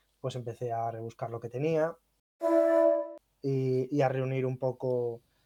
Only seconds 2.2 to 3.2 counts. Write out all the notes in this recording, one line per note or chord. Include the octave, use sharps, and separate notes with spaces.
E4 D5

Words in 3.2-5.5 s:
y, a reunir un poco